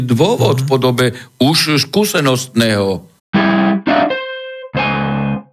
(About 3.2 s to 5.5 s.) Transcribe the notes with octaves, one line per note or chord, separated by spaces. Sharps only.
G3 E4 G4 G#4
D4 D#4 F#4 D5 E5 F5
C5
C#2 C5 G#5